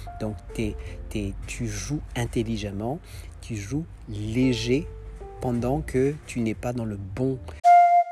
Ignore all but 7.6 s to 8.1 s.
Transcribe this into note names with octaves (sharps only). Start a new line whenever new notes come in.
F5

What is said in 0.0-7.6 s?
Donc tu joues intelligemment, tu joues léger pendant que tu n'es pas dans le bon